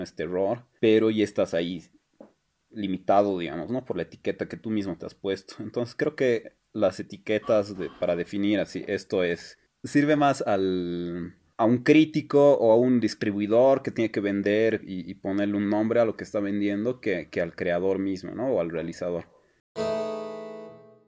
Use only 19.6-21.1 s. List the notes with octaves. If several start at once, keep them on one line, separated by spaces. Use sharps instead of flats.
E3 A3 D#4 E4 G#4